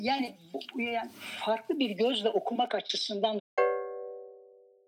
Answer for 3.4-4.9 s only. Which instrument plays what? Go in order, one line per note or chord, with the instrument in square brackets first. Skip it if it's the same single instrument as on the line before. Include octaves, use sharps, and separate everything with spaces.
[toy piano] G4 B4 C#5 D5 F#5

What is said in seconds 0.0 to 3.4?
yani, yani farklı bir gözle okumak açısından